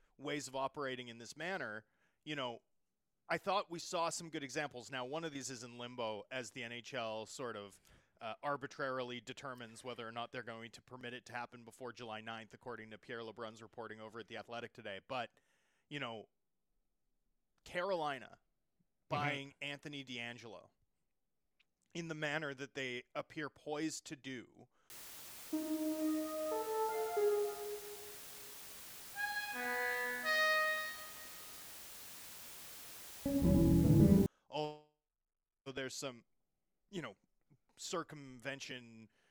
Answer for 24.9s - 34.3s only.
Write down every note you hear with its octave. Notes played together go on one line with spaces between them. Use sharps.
D#4
D#5
A4
F5
G#4
G#5
B3
D#5
C#4
D#1 B1 E3 C#4
A2 D3 E3
F2 G3 G#3